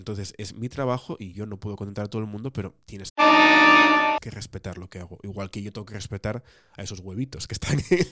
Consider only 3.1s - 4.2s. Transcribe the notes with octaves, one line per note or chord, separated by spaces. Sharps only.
D#4 A5 D6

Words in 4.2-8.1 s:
que respetar lo que hago. Igual que yo tengo que respetar a esos huevitos que están